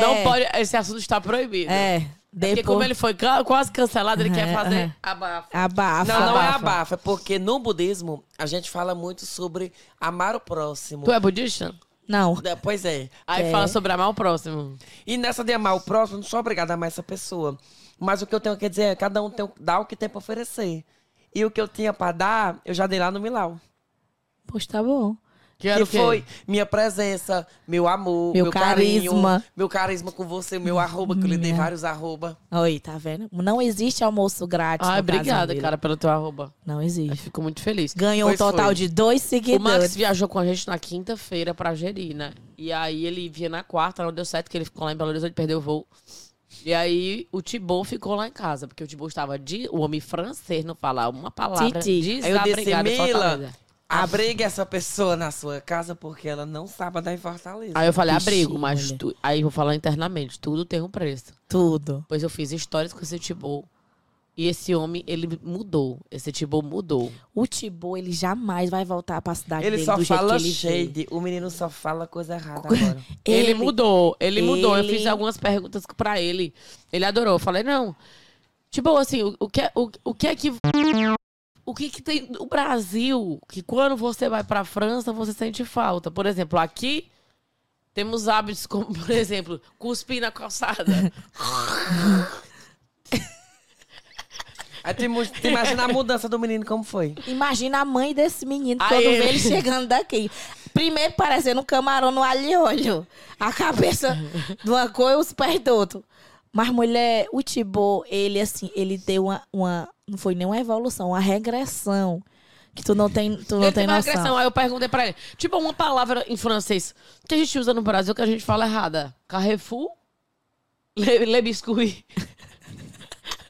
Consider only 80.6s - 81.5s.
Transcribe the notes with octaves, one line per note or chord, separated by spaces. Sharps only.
D3
D4
D#4
A3